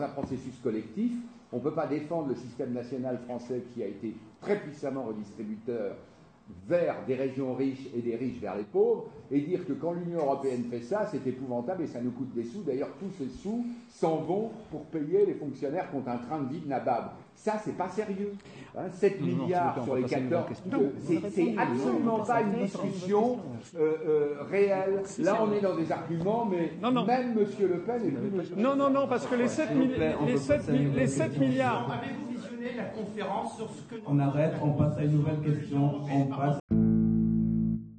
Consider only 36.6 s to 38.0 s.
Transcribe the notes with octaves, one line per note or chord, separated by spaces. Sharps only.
A1 A2